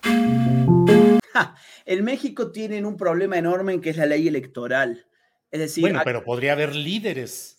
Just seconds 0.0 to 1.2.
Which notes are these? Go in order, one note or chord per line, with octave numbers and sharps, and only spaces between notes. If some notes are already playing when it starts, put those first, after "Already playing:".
G#3 A#3
C3
C3
F3
G#3 A#3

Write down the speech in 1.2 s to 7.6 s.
en México tienen un problema enorme en que es la ley electoral. Es decir, bueno, pero podría haber líderes.